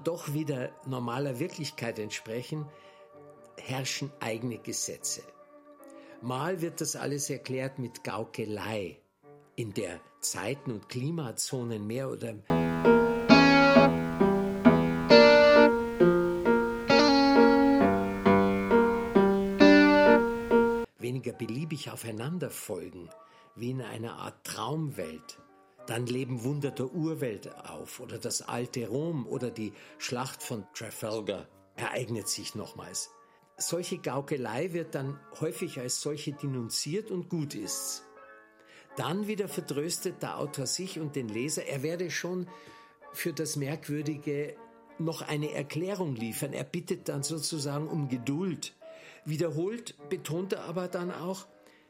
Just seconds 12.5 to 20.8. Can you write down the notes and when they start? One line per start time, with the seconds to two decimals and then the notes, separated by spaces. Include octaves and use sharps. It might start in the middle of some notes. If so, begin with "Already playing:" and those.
Already playing: E2
12.85 A#3
13.30 E2 C#4
13.75 E2
14.20 G3
14.65 E2
15.10 A#3 D4
15.56 A#3
16.00 F3
16.45 A#3
16.90 A#3 C#4
16.99 D4
17.08 C#4
17.36 A#3
17.81 G2
18.26 G2
18.71 A#3
19.15 G3
19.61 G3 D4
20.06 A#3
20.51 A#3